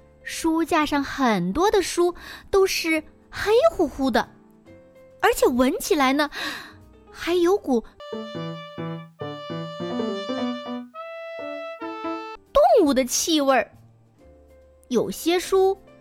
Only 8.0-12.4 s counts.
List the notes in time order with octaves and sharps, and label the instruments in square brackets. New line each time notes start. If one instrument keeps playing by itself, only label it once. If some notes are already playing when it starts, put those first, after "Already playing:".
Already playing: [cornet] D5
[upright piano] A3
E3
E3
[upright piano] D3 [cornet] D5
[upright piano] E3
F3
B3
A3
G3
C4
B3
B3
[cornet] E5
[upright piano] D4
[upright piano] E4 [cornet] A4
[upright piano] E4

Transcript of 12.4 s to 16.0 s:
动物的气味儿。有些书